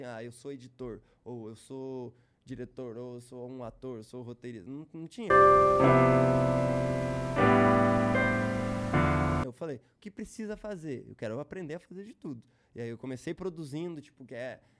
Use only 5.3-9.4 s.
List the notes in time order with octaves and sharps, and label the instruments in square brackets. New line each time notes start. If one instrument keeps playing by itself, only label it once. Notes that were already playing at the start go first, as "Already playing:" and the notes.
Already playing: [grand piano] F2 C3 G3 D4 [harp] F4 G4 C5 D5
[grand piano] C3 F3 B3 E4
A2 G3 B3 D4
[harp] C5
[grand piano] E2 D3 F3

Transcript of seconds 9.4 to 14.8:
Eu falei, o que precisa fazer? Eu quero aprender a fazer de tudo. E aí eu comecei produzindo, tipo, que é.